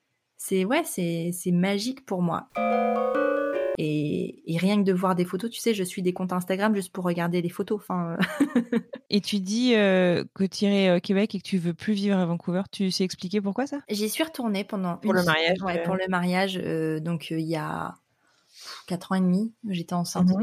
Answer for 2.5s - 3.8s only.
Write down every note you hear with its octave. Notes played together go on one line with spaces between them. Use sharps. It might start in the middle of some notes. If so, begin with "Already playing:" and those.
A3 C5 D5 F5 D#6 D7
B4 D5 F#5
B4 C5 C#6 D#6
D4 A#4 C#5 D6 F#6
D5
F4 F#4 G#4 C#5 D5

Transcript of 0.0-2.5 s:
c'est ouais, c'est c'est magique pour moi.